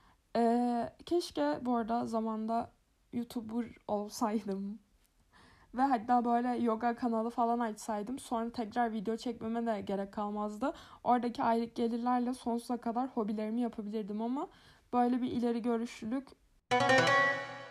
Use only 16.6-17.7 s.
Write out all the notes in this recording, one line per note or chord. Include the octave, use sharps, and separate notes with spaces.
B3
C#4
C4
E3
C#4